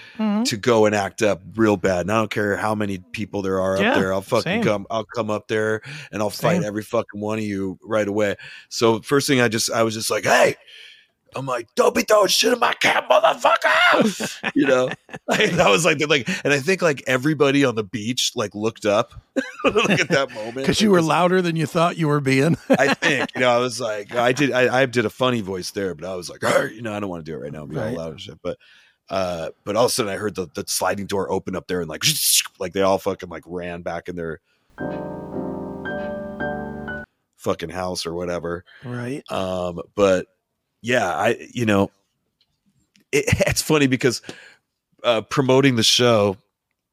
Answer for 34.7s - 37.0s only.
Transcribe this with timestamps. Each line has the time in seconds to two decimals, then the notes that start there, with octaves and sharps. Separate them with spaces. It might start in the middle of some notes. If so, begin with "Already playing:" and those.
34.78 F2 D3 G3 C4 D#4 G6
35.32 F2 D3 G3 C4 D#4
35.85 D2 D3 G3 G6
36.40 D2 D3 G3 G6
36.88 F#6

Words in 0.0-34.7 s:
Mhm. to go and act up real bad. And I don't care how many people there are Yeah, up there. I'll fucking same. come. I'll come up there and I'll fight every fucking one of you right away. So first thing I just I was just like, hey. I'm like, don't be throwing shit in my cat, motherfucker. you know, like, that was like, like, and I think like everybody on the beach like looked up, like at that moment, Because you were louder than you thought you were being. I think you know I was like I did I, I did a funny voice there, but I was like, "Arr," you know, I don't want to do it right now, be Right. all loud and shit. But uh, but all of a sudden I heard the, the sliding door open up there and like like they all fucking like ran back in their